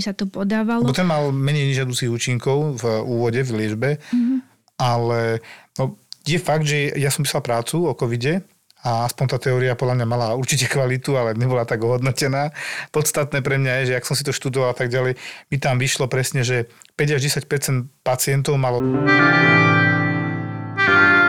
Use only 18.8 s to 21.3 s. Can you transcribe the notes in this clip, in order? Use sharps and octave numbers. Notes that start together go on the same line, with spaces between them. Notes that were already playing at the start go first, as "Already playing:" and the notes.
Already playing: C3
D3
G4
E3 F4
G4
A2
G4
G2 F4